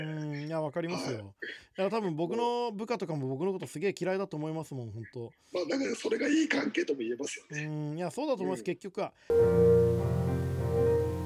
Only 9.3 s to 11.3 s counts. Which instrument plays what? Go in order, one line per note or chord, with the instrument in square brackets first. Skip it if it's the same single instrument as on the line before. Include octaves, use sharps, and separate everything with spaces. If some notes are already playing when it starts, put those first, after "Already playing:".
Already playing: [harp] F2 C4 A#4
A#2 F3
F2 C3 F3
C4
A#2 F3
C4
D#4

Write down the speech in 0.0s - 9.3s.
うん、いやわかりますよ。はい、いや多分僕の部下とかも僕のことすげえ嫌いだと思いますもん本当。まあだからそれがいい関係とも言えますよね。うん、いやそうだと思います、うん、結局は。